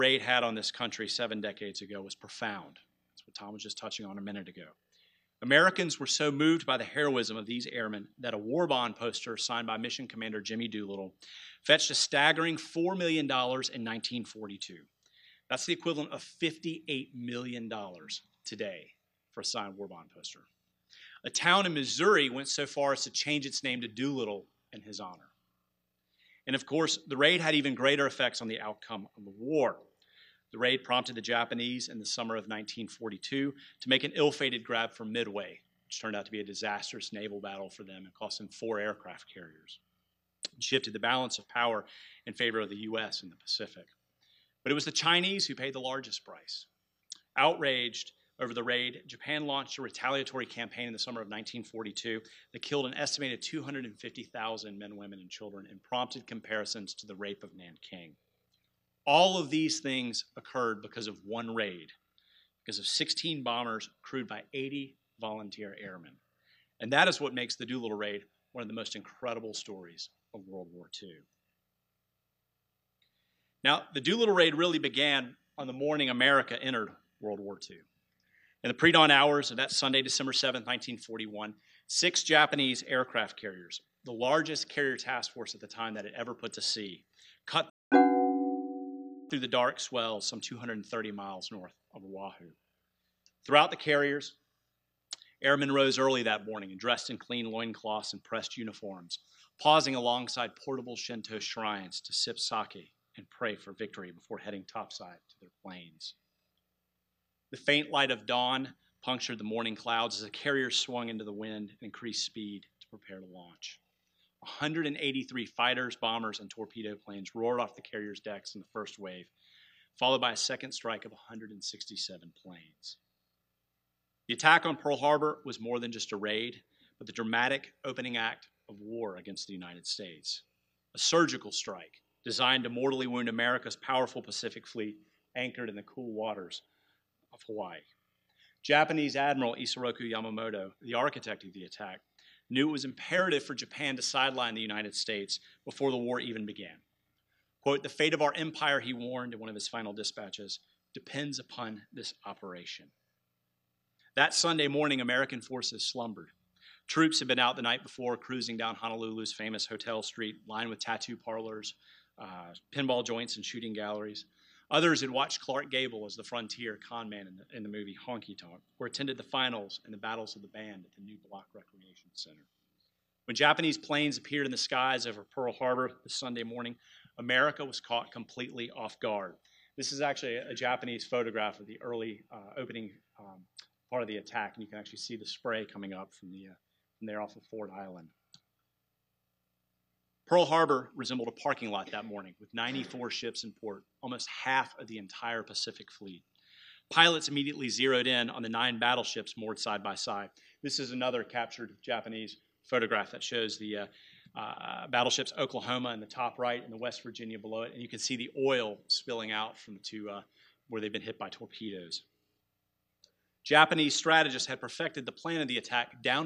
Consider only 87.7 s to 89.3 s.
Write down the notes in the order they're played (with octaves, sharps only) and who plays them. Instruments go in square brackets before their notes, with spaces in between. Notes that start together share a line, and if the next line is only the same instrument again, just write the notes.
[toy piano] C#4 D4 F#4 B4 F#5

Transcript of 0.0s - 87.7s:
raid had on this country seven decades ago was profound. That's what Tom was just touching on a minute ago. Americans were so moved by the heroism of these airmen that a war bond poster signed by Mission Commander Jimmy Doolittle fetched a staggering $4 million in 1942. That's the equivalent of $58 million today for a signed war bond poster. A town in Missouri went so far as to change its name to Doolittle in his honor. And of course, the raid had even greater effects on the outcome of the war. The raid prompted the Japanese in the summer of 1942 to make an ill fated grab for Midway, which turned out to be a disastrous naval battle for them and cost them four aircraft carriers. It shifted the balance of power in favor of the U.S. in the Pacific. But it was the Chinese who paid the largest price. Outraged over the raid, Japan launched a retaliatory campaign in the summer of 1942 that killed an estimated 250,000 men, women, and children and prompted comparisons to the rape of Nanking. All of these things occurred because of one raid, because of 16 bombers crewed by 80 volunteer airmen. And that is what makes the Doolittle Raid one of the most incredible stories of World War II. Now, the Doolittle Raid really began on the morning America entered World War II. In the pre dawn hours of that Sunday, December 7, 1941, six Japanese aircraft carriers, the largest carrier task force at the time that had ever put to sea, cut